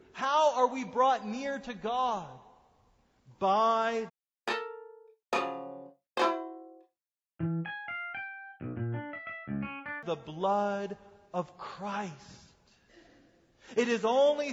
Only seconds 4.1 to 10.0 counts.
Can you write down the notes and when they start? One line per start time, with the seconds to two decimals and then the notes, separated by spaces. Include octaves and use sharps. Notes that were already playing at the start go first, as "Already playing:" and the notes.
4.48 A4 A#4
5.33 C#3 F3 F#3
6.17 E4 F#4 C5
7.40 E3
7.66 G#5
7.88 F5
8.15 G5
8.61 B1
8.77 A#2
8.94 D4
9.13 E5
9.27 E5
9.48 C#2
9.62 C#4
9.86 D4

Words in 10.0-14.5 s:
the blood of Christ. It is only